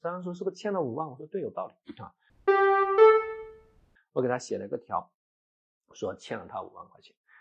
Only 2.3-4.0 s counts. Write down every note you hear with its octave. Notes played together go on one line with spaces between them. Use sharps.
G4
A4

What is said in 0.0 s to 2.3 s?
张三说是不是欠了五万？我说对，有道理啊。